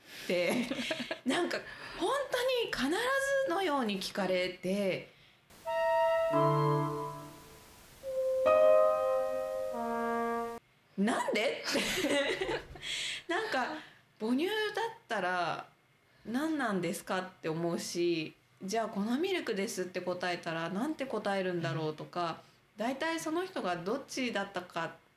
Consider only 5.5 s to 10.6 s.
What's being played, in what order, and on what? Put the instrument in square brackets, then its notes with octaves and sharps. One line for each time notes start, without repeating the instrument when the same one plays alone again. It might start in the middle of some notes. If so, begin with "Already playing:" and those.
[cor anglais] E5 [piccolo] A#5
[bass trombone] D3 [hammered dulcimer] D4 E4 [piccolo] C6
[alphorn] C5
[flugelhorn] C4 [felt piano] D#5 D#6
[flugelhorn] A#3